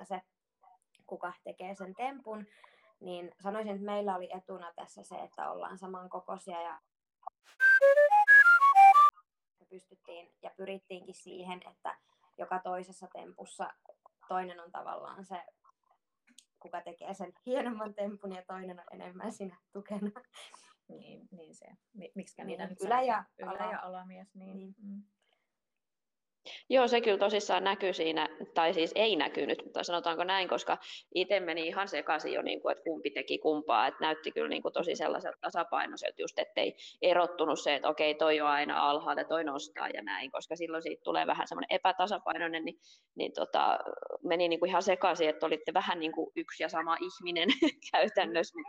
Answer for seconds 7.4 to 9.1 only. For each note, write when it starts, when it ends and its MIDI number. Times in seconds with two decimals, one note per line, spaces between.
7.61 7.77 91
7.81 7.95 73
7.96 8.09 74
8.10 8.23 80
8.28 8.42 92
8.44 8.59 89
8.60 8.72 85
8.75 8.91 79
8.94 9.07 86